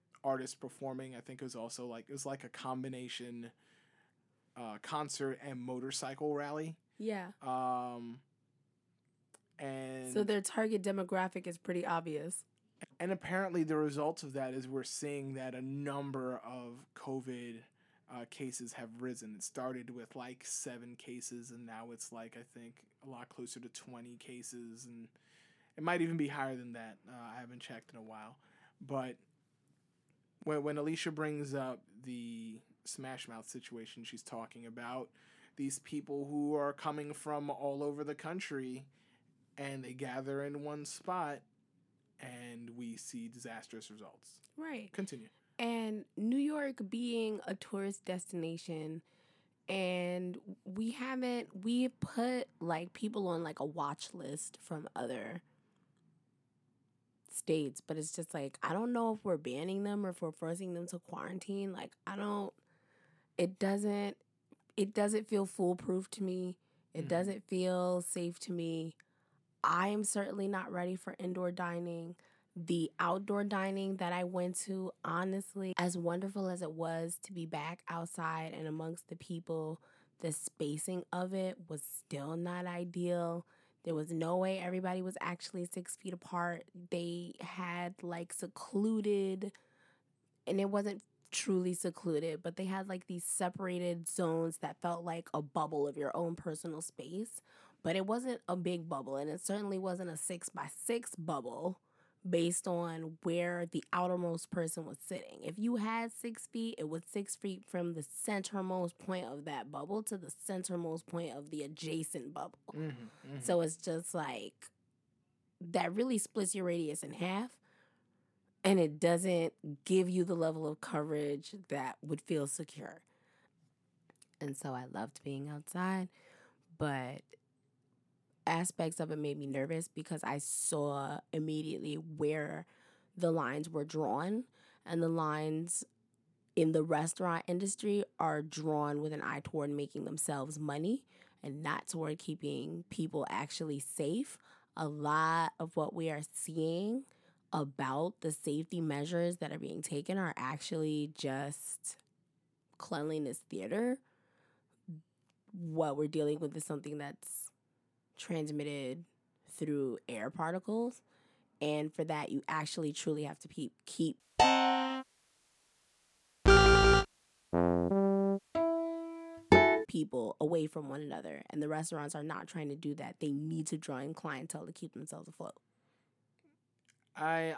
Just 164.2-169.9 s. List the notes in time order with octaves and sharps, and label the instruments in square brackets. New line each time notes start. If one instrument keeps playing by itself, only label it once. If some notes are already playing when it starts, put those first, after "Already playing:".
[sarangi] C4 [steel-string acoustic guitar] D#5 A5 A#5 [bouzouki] F#5
[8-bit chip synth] A1 G4 F6
[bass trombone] F2
G3
[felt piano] E4
[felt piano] E4 F#4 G#5 [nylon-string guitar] A4